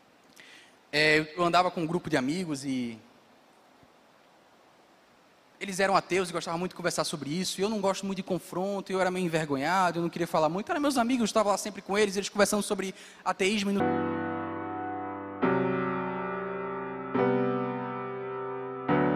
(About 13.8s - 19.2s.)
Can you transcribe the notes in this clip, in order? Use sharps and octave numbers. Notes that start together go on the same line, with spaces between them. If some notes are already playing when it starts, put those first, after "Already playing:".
Already playing: G2 E3 B3 F#4
C2 C3 F#3
C3 G3 B3
D2 D3 F#3 B3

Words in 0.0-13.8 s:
é, eu andava com um grupo de amigos e eles eram ateus e gostavam muito de conversar sobre isso, e eu não gosto muito de confronto, eu era meio envergonhado, eu não queria falar muito. Eram meus amigos, eu estava lá sempre com eles, eles conversando sobre ateísmo e não